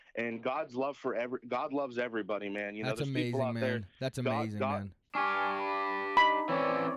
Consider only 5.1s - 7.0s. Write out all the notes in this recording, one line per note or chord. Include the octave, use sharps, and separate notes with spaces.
D4 G4 G#5 C#6 F6
B5 D6
D#4 B5
E3 C4 C#4 C#5 D5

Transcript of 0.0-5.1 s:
and God's love for every God loves everybody, man. You know, That's amazing, out man. there That's God- amazing, God- man.